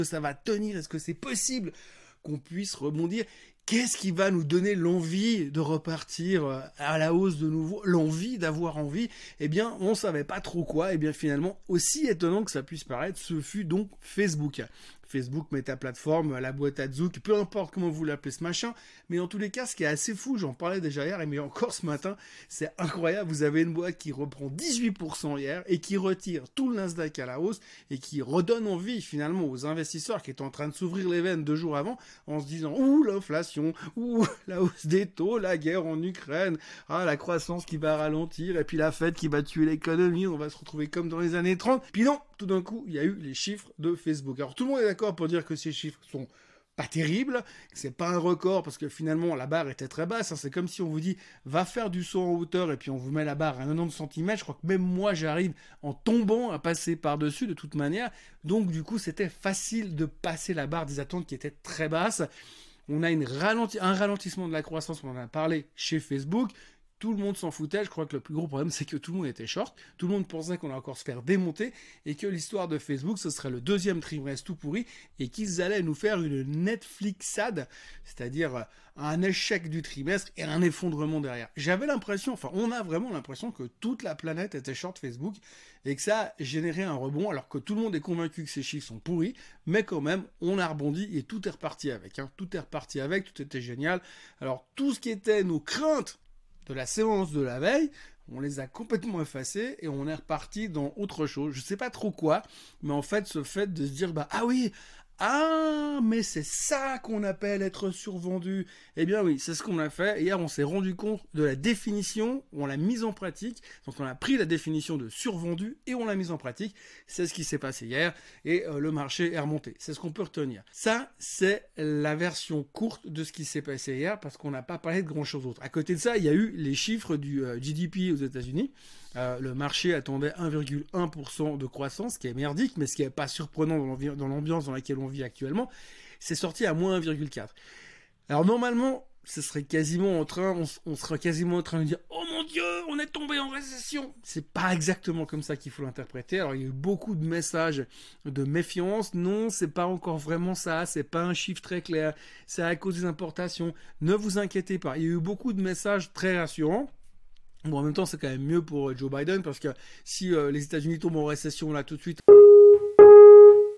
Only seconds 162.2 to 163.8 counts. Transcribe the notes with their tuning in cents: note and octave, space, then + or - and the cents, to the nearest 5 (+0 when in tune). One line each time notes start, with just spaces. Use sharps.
G#4 -20
G#4 -5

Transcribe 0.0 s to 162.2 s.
ça va tenir? Est-ce que c'est possible qu'on puisse rebondir? Qu'est-ce qui va nous donner l'envie de repartir euh, à la hausse de nouveau? L'envie d'avoir envie? Eh bien, on savait pas trop quoi. Eh bien, finalement, aussi étonnant que ça puisse paraître, ce fut donc Facebook. Facebook, Meta Plateforme, la boîte à Zouk, peu importe comment vous l'appelez ce machin, mais en tous les cas, ce qui est assez fou, j'en parlais déjà hier, et mais encore ce matin, c'est incroyable, vous avez une boîte qui reprend 18% hier, et qui retire tout le Nasdaq à la hausse, et qui redonne envie, finalement, aux investisseurs qui étaient en train de s'ouvrir les veines deux jours avant, en se disant, ouh, l'inflation, ouh, la hausse des taux, la guerre en Ukraine, ah, la croissance qui va ralentir, et puis la fête qui va tuer l'économie, on va se retrouver comme dans les années 30, puis non, tout d'un coup, il y a eu les chiffres de Facebook. Alors tout le monde est d'accord pour dire que ces chiffres sont pas terribles, que c'est pas un record parce que finalement la barre était très basse. Hein. C'est comme si on vous dit va faire du saut en hauteur et puis on vous met la barre à 90 cm. Je crois que même moi j'arrive en tombant à passer par dessus de toute manière. Donc du coup c'était facile de passer la barre des attentes qui était très basse. On a un ralentissement de la croissance, on en a parlé chez Facebook tout le monde s'en foutait. Je crois que le plus gros problème, c'est que tout le monde était short. Tout le monde pensait qu'on allait encore se faire démonter et que l'histoire de Facebook, ce serait le deuxième trimestre tout pourri et qu'ils allaient nous faire une Netflixade, c'est-à-dire euh, un échec du trimestre et un effondrement derrière. J'avais l'impression, enfin, on a vraiment l'impression que toute la planète était short Facebook et que ça a généré un rebond alors que tout le monde est convaincu que ces chiffres sont pourris, mais quand même, on a rebondi et tout est reparti avec. Hein. Tout est reparti avec, tout était génial. Alors, tout ce qui était nos craintes de la séance de la veille, on les a complètement effacés et on est reparti dans autre chose. Je sais pas trop quoi, mais en fait, ce fait de se dire, bah, ah oui, ah, mais c'est ça qu'on appelle être survendu. Eh bien oui, c'est ce qu'on a fait. Hier, on s'est rendu compte de la définition, on l'a mise en pratique. Donc on a pris la définition de survendu et on l'a mise en pratique. C'est ce qui s'est passé hier et euh, le marché est remonté. C'est ce qu'on peut retenir. Ça, c'est la version courte de ce qui s'est passé hier parce qu'on n'a pas parlé de grand chose d'autre. À côté de ça, il y a eu les chiffres du euh, GDP aux États-Unis. Euh, le marché attendait 1,1% de croissance, ce qui est merdique, mais ce qui est pas surprenant dans l'ambiance dans laquelle on actuellement. C'est sorti à moins 1,4. Alors normalement, ce serait quasiment en train, on, serait quasiment en train de dire, oh mon dieu, on est tombé en récession. C'est pas exactement comme ça qu'il faut l'interpréter. Alors il y a eu beaucoup de messages de méfiance. Non, c'est pas encore vraiment ça. C'est pas un chiffre très clair. C'est à cause des importations. Ne vous inquiétez pas. Il y a eu beaucoup de messages très rassurants. Bon, en même temps, c'est quand même mieux pour euh, Joe Biden parce que si euh, les États-Unis tombent en récession là tout de suite